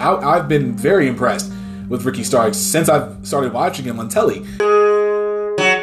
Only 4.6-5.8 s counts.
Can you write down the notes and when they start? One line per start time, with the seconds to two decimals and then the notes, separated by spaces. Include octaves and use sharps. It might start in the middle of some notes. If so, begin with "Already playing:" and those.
Already playing: G#3
5.58 F#3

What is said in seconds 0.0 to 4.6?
I, I've been very impressed with Ricky Starks since I've started watching him on telly,